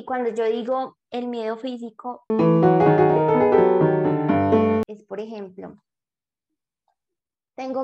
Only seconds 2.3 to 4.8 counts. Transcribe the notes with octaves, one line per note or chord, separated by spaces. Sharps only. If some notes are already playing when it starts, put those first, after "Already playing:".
Already playing: A3
E3
F#3 F#4
F#4 G#4
D#3
F#4 G#4
D#4
A#4
A4
B3
G#4
G4 A4
F#3
D#3
D3
G2
A3